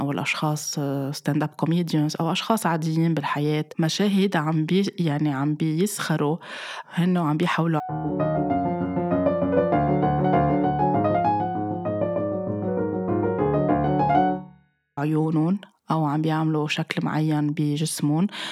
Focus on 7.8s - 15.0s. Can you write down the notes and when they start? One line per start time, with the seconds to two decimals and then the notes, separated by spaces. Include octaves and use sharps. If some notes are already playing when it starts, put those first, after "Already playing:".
Already playing: F#5
7.89 D#2
8.04 D3 F#3
8.19 D#2 D#5
8.35 D3 F#3 F5
8.50 F#2 F5
8.65 F3
8.80 F#2
8.96 F3
9.11 F#2 D#5
9.26 F3 D5
9.42 F#2 D5
9.52 B4
9.56 F3 D5
9.72 D2 F5
9.87 D3 F#3
10.02 D2 F#5
10.18 D3 F#3
10.24 F#5
10.33 D2 F5
10.48 D3 F#3
10.64 D2 F#5
10.79 D3 F#3 G#5
10.94 G#2 F5
11.04 D#5
11.10 F3 F5
11.24 G#2 G#5
11.40 F3 F#5
11.55 G#2
11.70 F3
11.85 G#2 D#5
12.01 F3 D5
12.16 G#2 D5
12.31 F#3
12.47 G#2
12.62 F#3
12.67 B4
12.77 G#2 A#4
12.93 F#3
13.08 G#2 F4
13.23 F#3 A#4
13.38 D2 G#4
13.54 D3 F#3 D#5
13.68 D2 F5
13.84 D3 F#3 F#5
13.99 D2 G#5
14.09 F5
14.14 D3 F#3 F#5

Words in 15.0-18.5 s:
عيونهم أو عم بيعملوا شكل معين بجسمهم